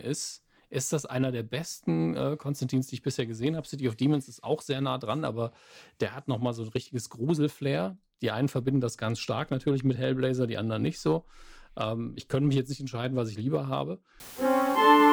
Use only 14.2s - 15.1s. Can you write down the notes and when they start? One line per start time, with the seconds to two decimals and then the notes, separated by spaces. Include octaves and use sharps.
14.40 C4 C#4
14.78 D4 A4 A5 C6